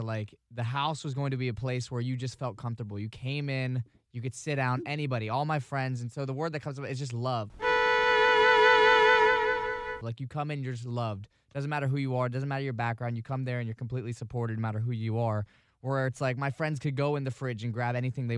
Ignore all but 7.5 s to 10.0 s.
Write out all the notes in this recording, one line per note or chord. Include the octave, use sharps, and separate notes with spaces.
A4 B4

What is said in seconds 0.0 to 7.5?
like the house was going to be a place where you just felt comfortable. You came in, you could sit down, mm-hmm. anybody, all my friends. And so the word that comes up is just love.